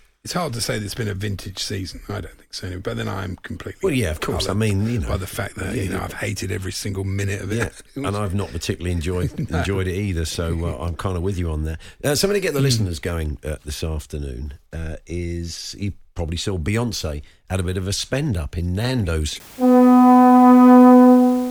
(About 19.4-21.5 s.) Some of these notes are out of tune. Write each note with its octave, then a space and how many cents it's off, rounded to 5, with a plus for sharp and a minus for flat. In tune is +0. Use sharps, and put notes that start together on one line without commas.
B3 +25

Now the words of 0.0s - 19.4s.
it's hard to say there's been a vintage season. I don't think so. But then I'm completely Well, yeah, of course. I mean, you know, by the fact that you know I've hated every single minute of it. Yeah, and I've not particularly enjoyed enjoyed it either. So uh, I'm kind of with you on that. Uh, something to get the listeners going uh, this afternoon uh, is you probably saw Beyonce had a bit of a spend up in Nando's.